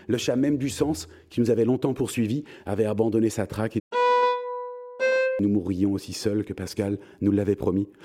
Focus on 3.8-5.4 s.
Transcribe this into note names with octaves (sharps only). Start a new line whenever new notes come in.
B4
C5